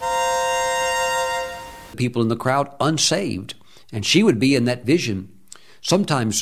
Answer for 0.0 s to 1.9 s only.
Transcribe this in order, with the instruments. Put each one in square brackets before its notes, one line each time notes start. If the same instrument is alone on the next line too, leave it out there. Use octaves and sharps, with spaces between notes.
[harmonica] C5 F5 A#5